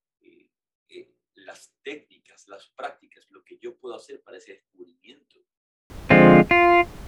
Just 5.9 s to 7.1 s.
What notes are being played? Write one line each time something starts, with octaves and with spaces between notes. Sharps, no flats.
D3 F3 G#3 C4 F4
F4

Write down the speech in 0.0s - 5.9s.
eh, eh, las técnicas, las prácticas, lo que yo puedo hacer para ese descubrimiento